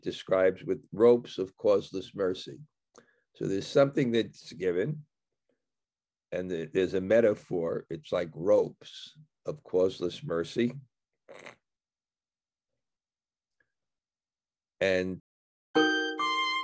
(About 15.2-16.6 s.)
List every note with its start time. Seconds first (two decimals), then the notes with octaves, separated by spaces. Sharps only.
15.75 D#4 F#4 A4 A#4 G5 G6
16.19 C6 D6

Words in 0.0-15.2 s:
describes with ropes of causeless mercy. So there's something that's given, and there's a metaphor. It's like ropes of causeless mercy. And